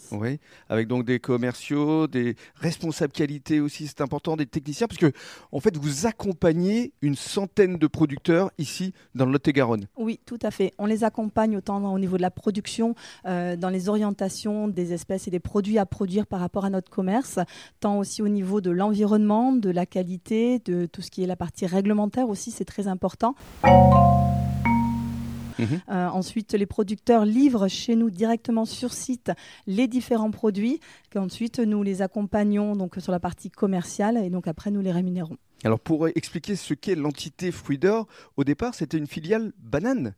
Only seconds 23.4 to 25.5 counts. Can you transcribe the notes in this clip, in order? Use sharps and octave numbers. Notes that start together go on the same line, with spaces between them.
E2 C3 G3 A#3 C#5 F#5
F5 C6
A#3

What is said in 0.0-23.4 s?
Oui, avec donc des commerciaux, des responsables qualité aussi, c'est important, des techniciens, parce que en fait, vous accompagnez une centaine de producteurs ici dans le Lot-et-Garonne. Oui, tout à fait. On les accompagne autant au niveau de la production, dans les orientation des espèces et des produits à produire par rapport à notre commerce, tant aussi au niveau de l'environnement, de la qualité, de tout ce qui est la partie réglementaire aussi, c'est très important.